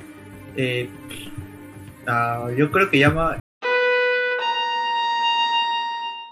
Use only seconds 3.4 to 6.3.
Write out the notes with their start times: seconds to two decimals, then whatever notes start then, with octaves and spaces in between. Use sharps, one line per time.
3.62 B4
4.40 A#5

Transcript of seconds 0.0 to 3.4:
Eh, ah, yo creo que llama.